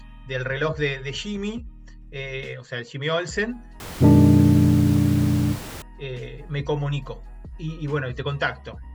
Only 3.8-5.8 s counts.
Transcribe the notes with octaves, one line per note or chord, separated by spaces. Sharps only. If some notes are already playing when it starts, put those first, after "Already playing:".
F#2 B2 D#3 G#3 D4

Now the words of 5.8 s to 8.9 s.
eh, me comunico. Y, bueno, y te contacto.